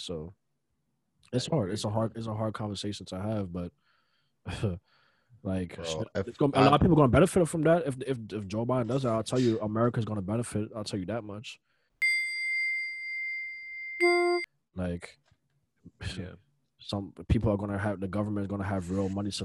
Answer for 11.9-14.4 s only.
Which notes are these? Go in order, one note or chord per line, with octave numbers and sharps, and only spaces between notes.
C7
F4 C7